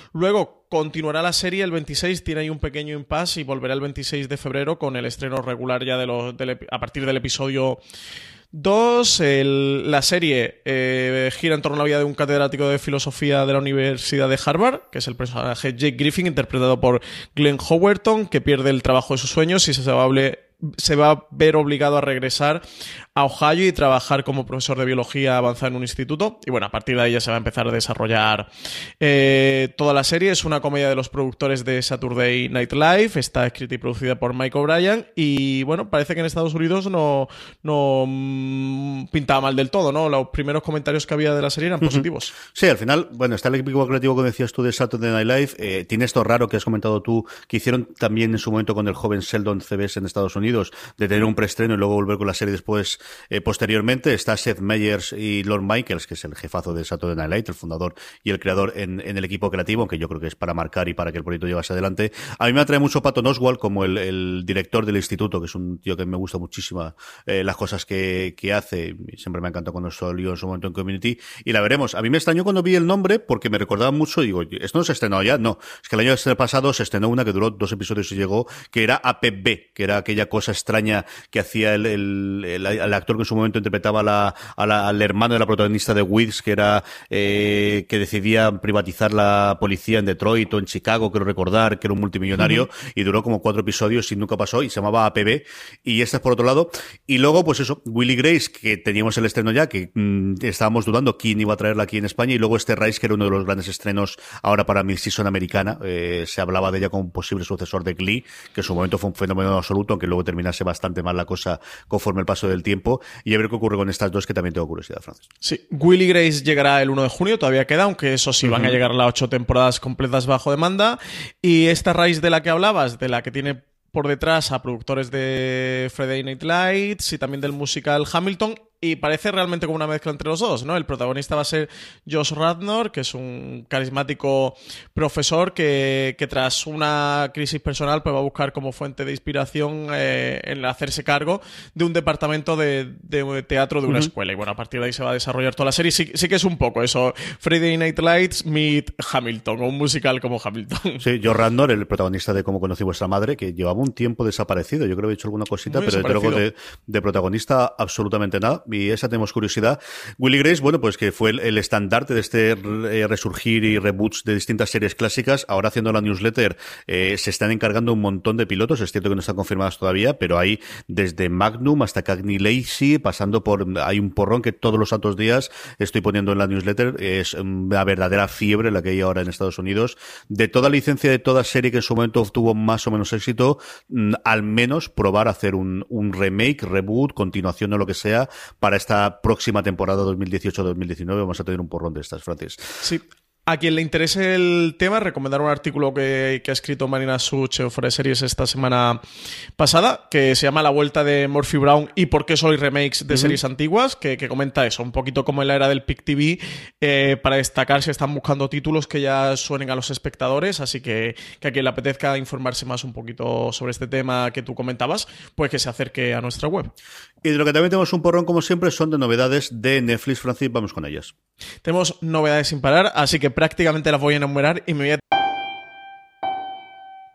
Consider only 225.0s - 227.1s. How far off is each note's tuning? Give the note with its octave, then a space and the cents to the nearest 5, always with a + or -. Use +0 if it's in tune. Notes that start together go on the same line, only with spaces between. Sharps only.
G5 +0
G5 -35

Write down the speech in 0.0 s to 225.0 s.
Luego continuará la serie el 26, tiene ahí un pequeño impasse y volverá el 26 de febrero con el estreno regular ya de los, a partir del episodio Dos, la serie eh, gira en torno a la vida de un catedrático de filosofía de la Universidad de Harvard, que es el personaje Jake Griffin, interpretado por Glenn Howerton, que pierde el trabajo de sus sueños y se va a se va a ver obligado a regresar a Ohio y trabajar como profesor de biología avanzada en un instituto. Y bueno, a partir de ahí ya se va a empezar a desarrollar eh, toda la serie. Es una comedia de los productores de Saturday Night Live. Está escrita y producida por Mike O'Brien. Y bueno, parece que en Estados Unidos no, no mm, pintaba mal del todo, ¿no? Los primeros comentarios que había de la serie eran positivos. Sí, al final, bueno, está el equipo creativo que decías tú de Saturday Night Live. Eh, tiene esto raro que has comentado tú, que hicieron también en su momento con el joven Sheldon CBS en Estados Unidos de tener un preestreno y luego volver con la serie después, eh, posteriormente. Está Seth Meyers y Lord Michaels, que es el jefazo de Saturday Night Live, el fundador y el creador en, el equipo creativo, aunque yo creo que es para marcar y para que el proyecto llevase adelante. A mí me atrae mucho Pato Oswald como el, director del instituto, que es un tío que me gusta muchísimo eh, las cosas que, hace. Siempre me encantado cuando salió en su momento en Community. Y la veremos. A mí me extrañó cuando vi el nombre porque me recordaba mucho. Digo, esto no se estrenó ya. No. Es que el año pasado se estrenó una que duró dos episodios y llegó, que era APB, que era aquella cosa extraña que hacía el, el, actor que en su momento interpretaba la, al hermano de la protagonista de Wiz, que era eh, que decidía privatizar la policía en Detroit o en Chicago, quiero recordar, que era un multimillonario, y duró como cuatro episodios y nunca pasó, y se llamaba APB, y esta es por otro lado. Y luego, pues eso, Willy Grace, que teníamos el estreno ya, que mm, estábamos dudando quién iba a traerla aquí en España, y luego este Rice, que era uno de los grandes estrenos ahora para mi season americana, eh, se hablaba de ella como un posible sucesor de Glee, que en su momento fue un fenómeno absoluto, aunque luego terminase bastante mal la cosa conforme el paso del tiempo. Y a ver qué ocurre con estas dos, que también tengo curiosidad, Francis. Sí, Willy Grace llegará el 1 de junio, todavía queda, aunque eso sí, van a llegar las ocho temporadas completas bajo demanda. Y esta raíz de la que hablabas, de la que tiene por detrás a productores de Friday Night Lights y también del musical Hamilton, y parece realmente como una mezcla entre los dos, ¿no? El protagonista va a ser Josh Radnor, que es un carismático profesor que, tras una crisis personal pues va a buscar como fuente de inspiración eh, en hacerse cargo de un departamento de, teatro de una escuela. Y bueno, a partir de ahí se va a desarrollar toda la serie. Sí, sí que es un poco eso, Friday Night Lights meet Hamilton, o un musical como Hamilton. Sí, Josh Radnor, el protagonista de Cómo conocí vuestra madre, que llevaba un tiempo desaparecido. Yo creo que he hecho alguna cosita, pero luego de, de protagonista absolutamente nada y esa tenemos curiosidad. Willy Grace, bueno, pues que fue el, estandarte de este eh, resurgir y reboots de distintas series clásicas. Ahora haciendo la newsletter eh, se están encargando un montón de pilotos. Es cierto que no están confirmados todavía, pero hay desde Magnum hasta Cagney Lacey, pasando por. Hay un porrón que todos los santos días estoy poniendo en la newsletter. Es una verdadera fiebre la que hay ahora en Estados Unidos. De toda licencia, de toda serie que en su momento obtuvo más o menos éxito, mm, al menos probar hacer un, un remake, reboot, continuación o lo que sea para esta próxima temporada 2018-2019 vamos a tener un porrón de estas, Francis. Sí, a quien le interese el tema, recomendar un artículo que, ha escrito Marina Such Fuera Series esta semana pasada, que se llama La vuelta de Murphy Brown y por qué solo hay remakes de series antiguas, que, comenta eso, un poquito como en la era del PIC TV, eh, para destacar si están buscando títulos que ya suenen a los espectadores, así que, que a quien le apetezca informarse más un poquito sobre este tema que tú comentabas, pues que se acerque a nuestra web. Y de lo que también tenemos un porrón, como siempre, son de novedades de Netflix, Francis, vamos con ellas. Tenemos novedades sin parar, así que prácticamente las voy a enumerar y me voy a